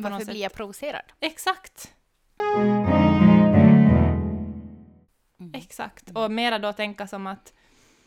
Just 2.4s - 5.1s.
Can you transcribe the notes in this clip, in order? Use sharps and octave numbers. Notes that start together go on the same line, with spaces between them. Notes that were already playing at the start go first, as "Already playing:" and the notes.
Already playing: G#4
B2 G#3
F2 D3 F3 G#3 D#4
A#2 F3 G#3
F#2 D3 F#3 A3
E2 B2 G#3